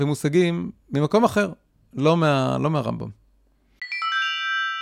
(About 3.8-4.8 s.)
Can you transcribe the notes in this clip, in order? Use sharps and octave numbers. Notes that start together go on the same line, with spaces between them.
B6
D7
E6
G6
F7